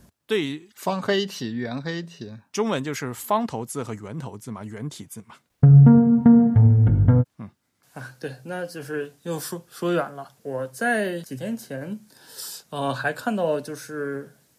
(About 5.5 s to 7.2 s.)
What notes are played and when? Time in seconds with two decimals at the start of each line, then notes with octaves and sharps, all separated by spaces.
5.63 C#3
5.86 A#3
6.26 A#3
6.56 A2
6.87 G1
7.08 B2